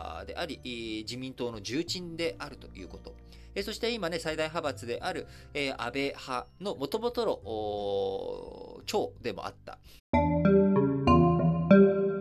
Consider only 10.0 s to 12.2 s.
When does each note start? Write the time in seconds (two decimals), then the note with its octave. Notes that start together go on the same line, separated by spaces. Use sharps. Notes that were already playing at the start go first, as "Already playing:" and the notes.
10.13 E2 D4
10.45 G3
10.76 C#3
11.07 E2 F4
11.39 E2
11.71 G3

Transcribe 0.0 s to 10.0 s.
であり、自民党の重鎮であるということ。そして今ね、最大派閥である、安倍派の元々の長でもあった、